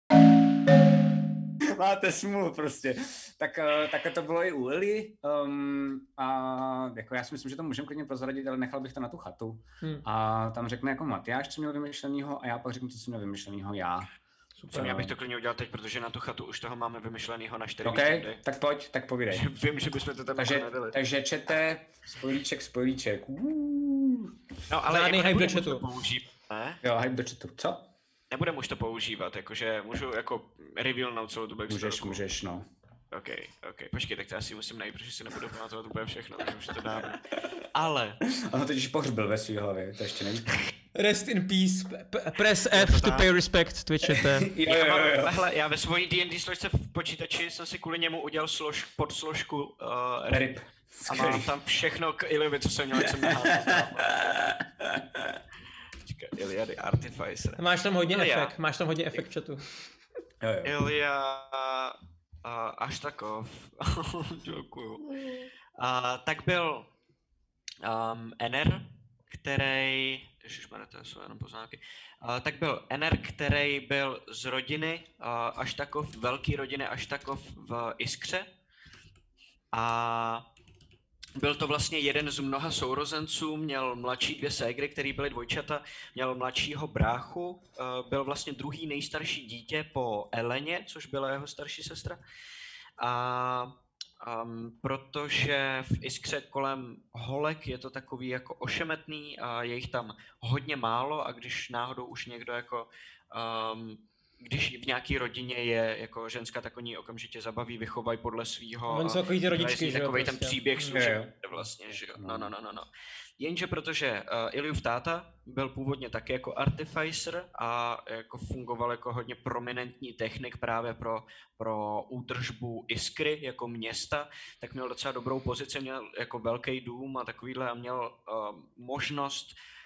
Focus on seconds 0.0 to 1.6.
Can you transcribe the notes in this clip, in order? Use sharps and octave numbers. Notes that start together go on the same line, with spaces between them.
E3 A3 C#4 D#5
D#3 G#3 B3 C#5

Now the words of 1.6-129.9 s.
máte smůlu prostě. Tak, uh, takhle to bylo i u Eli um, a jako já si myslím, že to můžeme klidně prozradit, ale nechal bych to na tu chatu. Hmm. A tam řekne jako Matyáš, co měl vymyšlenýho a já pak řeknu, co jsem měl vymyšlenýho já. Super. Já bych to já bych to klidně udělal teď, protože na tu chatu už toho máme vymyšlenýho na 4 OK, víkendy. tak pojď, tak povídej. Vím, že bychom to tam takže, jako. Takže čete, spojlíček, spojlíček. No ale Žádný jako hype do používat, ne? Jo, hype do chatu. Co? Nebudem už to používat, jakože můžu jako revealnout celou tu backstorku. Můžeš, můžeš, no. OK, OK. Počkej, tak to asi musím najít, protože si nebudu pamatovat úplně všechno, takže už to dávno. Ale... On ho totiž pohřbil ve své hlavě, to ještě neví. Rest in peace. P- press F to pay respect, twitchete. jo, Já, jo, jo. hele, já ve svojí D&D složce v počítači jsem si kvůli němu udělal slož, podsložku uh, Rip. a mám tam všechno k Iliovi, co jsem měl, jsem naházal. Počkej, Iliady Artificer. Máš tam hodně Ilia. efekt, máš tam hodně efekt v chatu. Jo, jo. Ilia uh, až takov. Děkuju. A tak byl um, Ener, který, ježišmarja, to jsou jenom poznámky, uh, tak byl Ener, který byl z rodiny uh, Aštakov, velký rodiny Aštakov v Iskře. A byl to vlastně jeden z mnoha sourozenců, měl mladší dvě ségry, který byly dvojčata, měl mladšího bráchu, eh, byl vlastně druhý nejstarší dítě po Eleně, což byla jeho starší sestra. A um, protože v Iskře kolem holek je to takový jako ošemetný a je jich tam hodně málo a když náhodou už někdo jako um, když v nějaké rodině je jako ženská, tak oni okamžitě zabaví, vychovají podle svého. Oni jsou takový ty rodičky, že Takový ten prostě. příběh služeb vlastně, že jo. No, no, no, no, no. Jenže protože uh, Iliův táta byl původně taky jako artificer a jako fungoval jako hodně prominentní technik právě pro, pro údržbu Iskry jako města, tak měl docela dobrou pozici, měl jako velký dům a takovýhle a měl uh, možnost